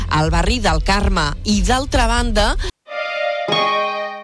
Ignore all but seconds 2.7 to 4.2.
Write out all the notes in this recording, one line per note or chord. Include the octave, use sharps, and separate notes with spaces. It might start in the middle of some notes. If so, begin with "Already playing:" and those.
D5 D#5 F5
G#3 D#5 G5 C#6